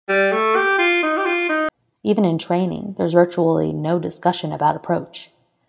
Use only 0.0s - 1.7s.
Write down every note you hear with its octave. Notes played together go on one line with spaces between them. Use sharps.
G3
A3
G4
F4
D#4
G4
F4
D#4